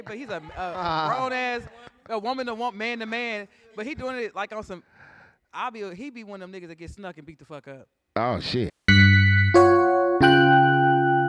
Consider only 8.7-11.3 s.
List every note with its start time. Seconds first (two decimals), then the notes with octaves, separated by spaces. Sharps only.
8.88 G2 F#6 B6 C#7
9.54 F4 C#5 F#5
10.21 C#3 F4 G5 F#6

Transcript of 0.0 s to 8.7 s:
But he's a, a grown ass, a woman to want man to man. But he doing it like on some. I'll be he be one of them niggas that get snuck and beat the fuck up. Oh shit.